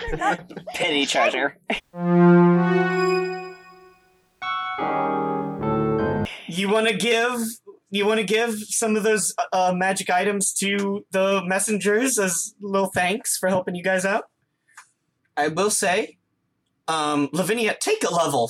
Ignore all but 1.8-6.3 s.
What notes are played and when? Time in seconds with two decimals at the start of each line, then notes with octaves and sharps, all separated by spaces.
1.93 F3
2.53 F#4
2.87 D#7
4.42 F#5 C#6 E6
4.78 D#3 G3 C#4 D#4 G4 G#4
5.59 D2 A2 A4
5.99 G1 G#2 G#3 G6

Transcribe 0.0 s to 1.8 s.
they're not- Pity treasure.